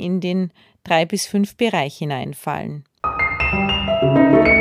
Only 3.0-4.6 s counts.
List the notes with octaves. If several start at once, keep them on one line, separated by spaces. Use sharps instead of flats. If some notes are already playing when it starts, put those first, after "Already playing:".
D#6
C7
E7
G3
F7
E5
C#3
D#4
A3
C#7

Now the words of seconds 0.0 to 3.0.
in den drei bis fünf Bereich hineinfallen.